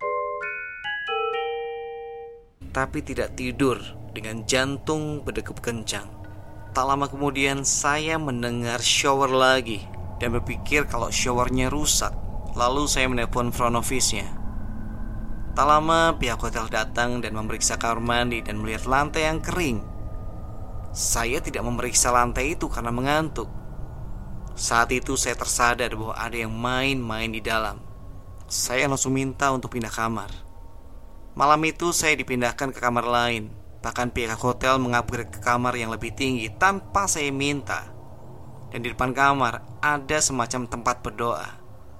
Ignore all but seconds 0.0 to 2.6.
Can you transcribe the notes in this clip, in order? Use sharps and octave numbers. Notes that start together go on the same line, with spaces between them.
G#4 B4 D5 C6 C7
F6 F#6 A6 C#7 D#7
G#5 G#6 B6 F7 F#7
A4 A#4 G5 E6 D#7 F#7
A#4 G5 A#6 D7 F7 G7